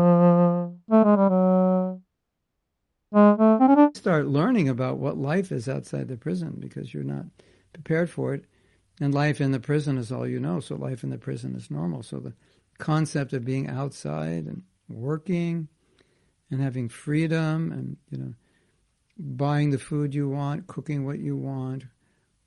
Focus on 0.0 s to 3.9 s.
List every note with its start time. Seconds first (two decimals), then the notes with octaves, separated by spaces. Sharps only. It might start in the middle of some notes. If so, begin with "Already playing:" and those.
Already playing: F3
0.91 A3
1.04 G#3
1.17 G3
1.29 F#3
3.14 G#3
3.38 A3
3.60 C4
3.68 C#4
3.76 D4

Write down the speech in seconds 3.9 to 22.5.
start learning about what life is outside the prison because you're not prepared for it. And life in the prison is all you know, so life in the prison is normal. So the concept of being outside and working and having freedom and, you know, buying the food you want, cooking what you want,